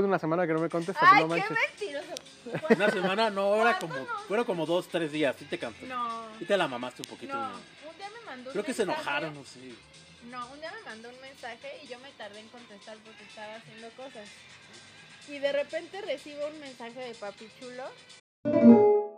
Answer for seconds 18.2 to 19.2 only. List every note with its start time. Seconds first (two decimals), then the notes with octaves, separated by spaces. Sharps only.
18.45 D4
18.53 E4
18.61 A#3
18.69 G#4